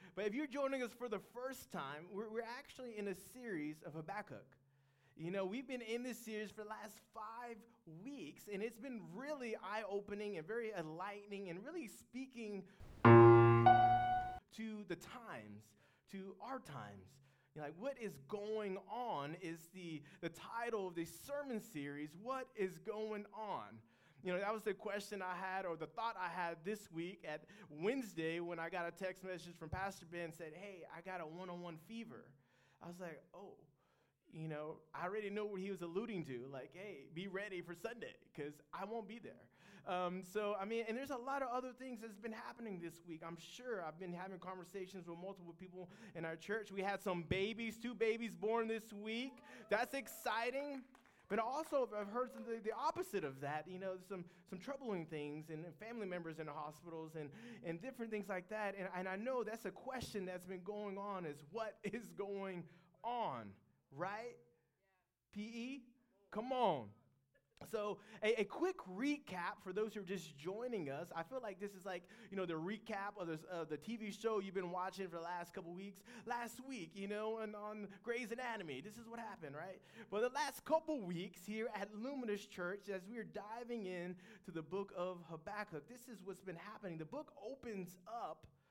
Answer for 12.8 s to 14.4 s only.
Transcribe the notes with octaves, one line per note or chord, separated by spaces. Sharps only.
A#2
F#5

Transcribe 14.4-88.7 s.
to the times, to our times. You know, like, what is going on is the, the title of this sermon series, What is Going On? You know, that was the question I had or the thought I had this week at Wednesday when I got a text message from Pastor Ben said, Hey, I got a one on one fever. I was like, Oh, you know, I already know what he was alluding to. Like, hey, be ready for Sunday because I won't be there. Um, so, I mean, and there's a lot of other things that's been happening this week. I'm sure I've been having conversations with multiple people in our church. We had some babies, two babies born this week. That's exciting. But also, I've heard the, the opposite of that, you know, some, some troubling things and family members in the hospitals and, and different things like that. And, and I know that's a question that's been going on is what is going on, right? Yeah. PE? Come on. So, a, a, quick recap for those who are just joining us. I feel like this is like, you know, the recap of uh, the TV show you've been watching for the last couple weeks. Last week, you know, and on Grey's Anatomy, this is what happened, right? But the last couple weeks here at Luminous Church, as we are diving in to the book of Habakkuk, this is what's been happening. The book opens up